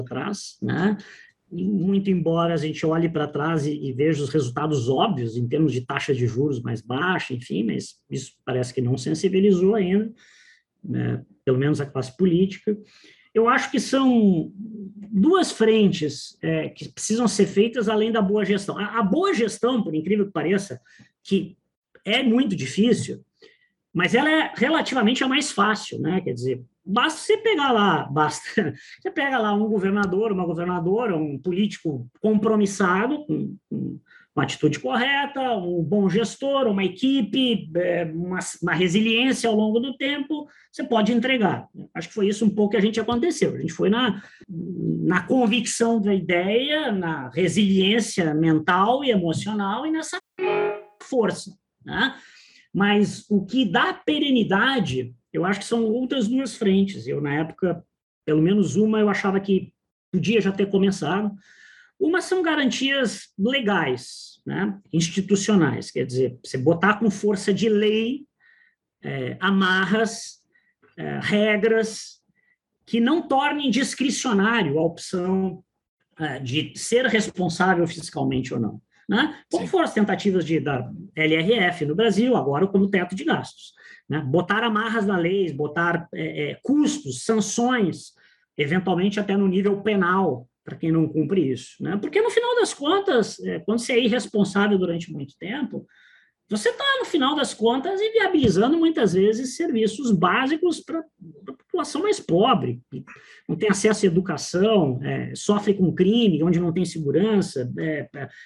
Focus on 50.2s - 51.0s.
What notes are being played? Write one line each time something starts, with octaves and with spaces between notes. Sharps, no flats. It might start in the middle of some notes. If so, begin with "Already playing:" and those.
F#4 G#4 D#5